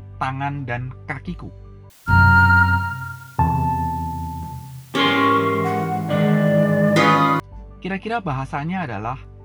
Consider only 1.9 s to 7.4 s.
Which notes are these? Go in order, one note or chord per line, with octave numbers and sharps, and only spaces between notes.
F#2 C3 A#5 F6
E2 C3 A5
G#2 E3 C#4 G4 A#4 C6 C#6
F#5
G#2 D#3 E3 G#3 D4 D5
C#4 F4 B4 D#6